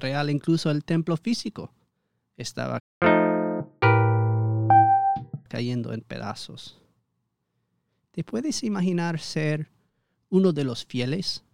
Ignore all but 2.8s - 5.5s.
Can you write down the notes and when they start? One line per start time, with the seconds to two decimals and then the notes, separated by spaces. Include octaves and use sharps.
3.02 F3 A3 D#4
3.82 A2 G4 A#4 B4
4.70 G5